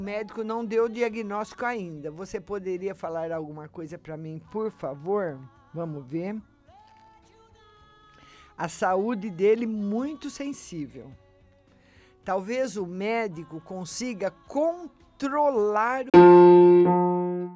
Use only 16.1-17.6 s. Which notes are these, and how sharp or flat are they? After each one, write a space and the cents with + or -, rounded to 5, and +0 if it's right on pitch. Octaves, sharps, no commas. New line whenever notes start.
F3 +20
F3 +35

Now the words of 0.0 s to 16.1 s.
médico não deu diagnóstico ainda. Você poderia falar alguma coisa para mim, por favor? Vamos ver. A saúde dele muito sensível. Talvez o médico consiga controlar